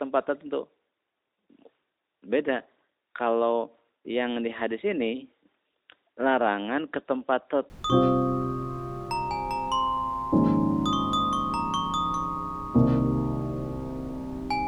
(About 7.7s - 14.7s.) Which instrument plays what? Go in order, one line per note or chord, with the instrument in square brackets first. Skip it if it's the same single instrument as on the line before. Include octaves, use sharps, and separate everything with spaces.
[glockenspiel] D#6
[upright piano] C3 G3 C4 F4 [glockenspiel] C#6
[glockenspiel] A#5
G#5
A#5
C6
[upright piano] A#1 G#2 D#3 G#3 C#4
[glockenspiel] D#6
C#6
D#6
C#6
A#5
C#6
D#6
C#6
[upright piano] C2 C3 D#3 A#3 D#4
[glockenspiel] G#5